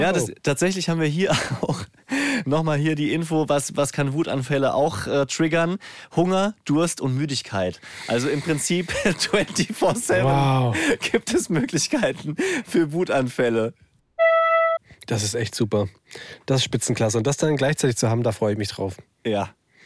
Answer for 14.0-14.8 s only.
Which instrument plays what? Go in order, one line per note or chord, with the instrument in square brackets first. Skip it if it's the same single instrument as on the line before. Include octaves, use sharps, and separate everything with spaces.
[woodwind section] E5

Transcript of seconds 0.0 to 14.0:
Ja, das, tatsächlich haben wir hier auch nochmal hier die Info, was, was kann Wutanfälle auch äh, triggern? Hunger, Durst und Müdigkeit. Also im Prinzip 24-7 Wow. gibt es Möglichkeiten für Wutanfälle.